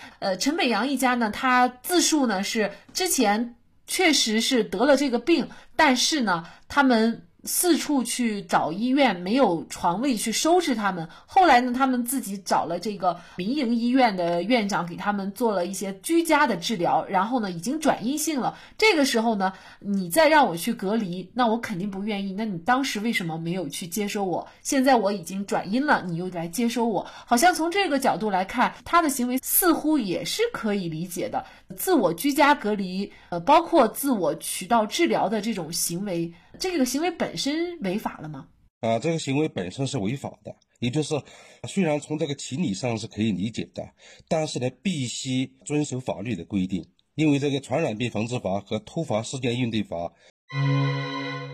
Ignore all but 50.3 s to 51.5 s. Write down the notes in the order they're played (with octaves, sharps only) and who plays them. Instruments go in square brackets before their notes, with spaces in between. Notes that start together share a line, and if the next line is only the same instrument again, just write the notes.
[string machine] C#3 B4 C6 B6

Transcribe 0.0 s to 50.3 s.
呃，陈北阳一家呢，他自述呢是。是之前确实是得了这个病，但是呢，他们。四处去找医院，没有床位去收治他们。后来呢，他们自己找了这个民营医院的院长，给他们做了一些居家的治疗。然后呢，已经转阴性了。这个时候呢，你再让我去隔离，那我肯定不愿意。那你当时为什么没有去接收我？现在我已经转阴了，你又来接收我？好像从这个角度来看，他的行为似乎也是可以理解的。自我居家隔离，呃，包括自我渠道治疗的这种行为。这个行为本身违法了吗？啊，这个行为本身是违法的，也就是虽然从这个情理上是可以理解的，但是呢，必须遵守法律的规定，因为这个传染病防治法和突发事件应对法